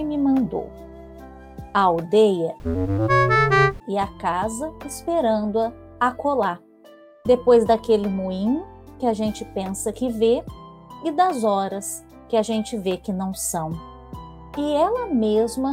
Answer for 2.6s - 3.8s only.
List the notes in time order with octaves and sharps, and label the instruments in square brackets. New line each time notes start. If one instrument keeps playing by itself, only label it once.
[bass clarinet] E2
F#2
G2
A2
[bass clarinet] B2 [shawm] C#5
[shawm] A4
[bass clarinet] C#3
[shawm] G4
[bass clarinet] C#3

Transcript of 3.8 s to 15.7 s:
e a casa esperando-a acolá. Depois daquele moinho que a gente pensa que vê e das horas que a gente vê que não são. E ela mesma